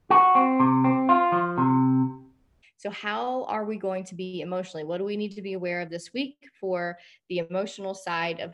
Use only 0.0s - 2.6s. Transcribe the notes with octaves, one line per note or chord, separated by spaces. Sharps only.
F#4
C4
C3
C4
F4
F3
C3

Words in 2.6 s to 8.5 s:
So, how are we going to be emotionally? What do we need to be aware of this week for the emotional side of